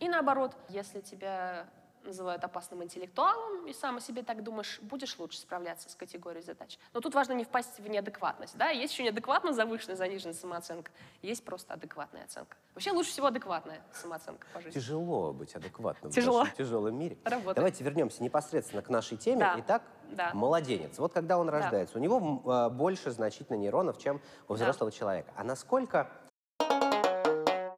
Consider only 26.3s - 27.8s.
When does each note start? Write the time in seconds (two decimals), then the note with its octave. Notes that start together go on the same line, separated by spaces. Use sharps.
26.60 D#4
26.70 C#4
26.81 C#4
26.92 G#3
27.04 F#3
27.25 D#3
27.47 F#3